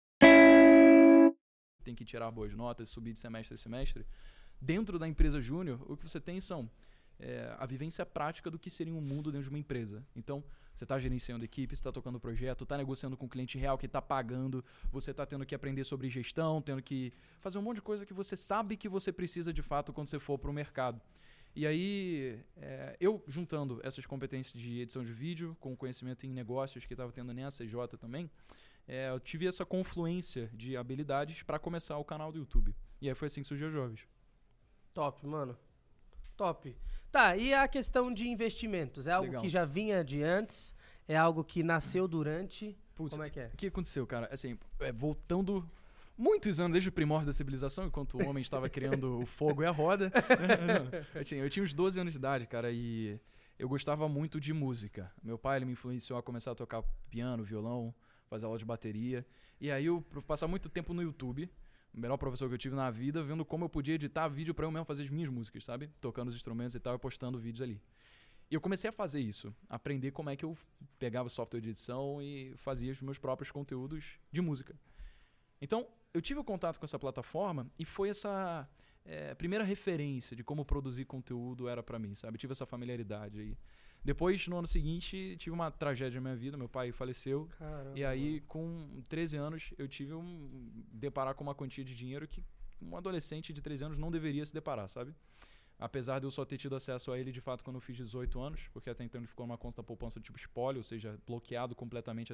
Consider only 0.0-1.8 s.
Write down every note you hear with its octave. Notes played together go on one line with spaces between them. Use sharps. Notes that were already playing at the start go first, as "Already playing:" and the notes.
C#4 E4